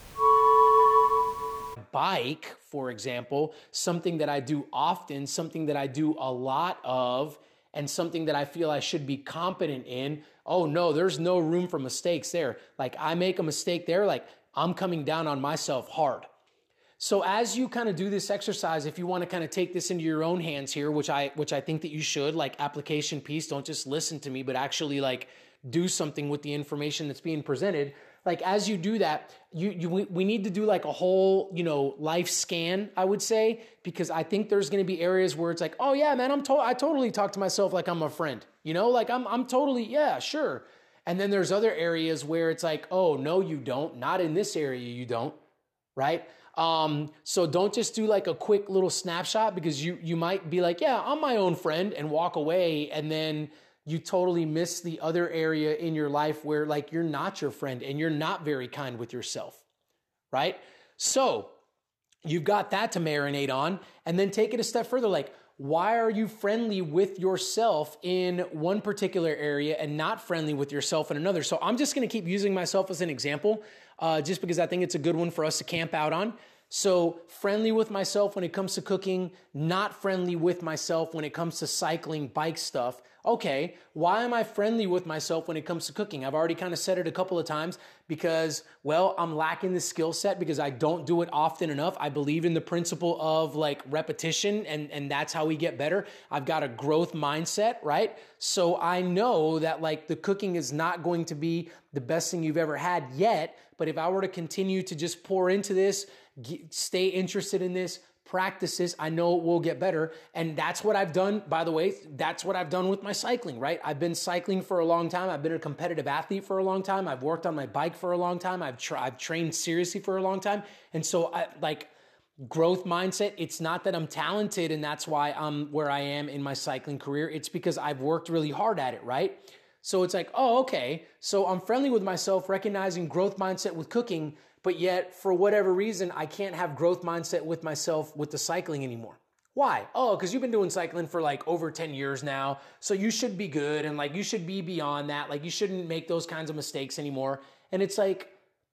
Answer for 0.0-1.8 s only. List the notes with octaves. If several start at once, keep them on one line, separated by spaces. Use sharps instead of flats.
A4 B5 C#6